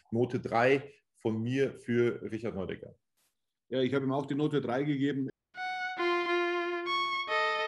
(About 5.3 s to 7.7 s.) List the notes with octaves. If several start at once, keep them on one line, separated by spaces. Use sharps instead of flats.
F#5
F4 C6
F4
C#6
A4 D#5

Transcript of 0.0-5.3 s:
Note 3 von mir für Richard Neudecker. Ja, ich habe ihm auch die Note 3 gegeben.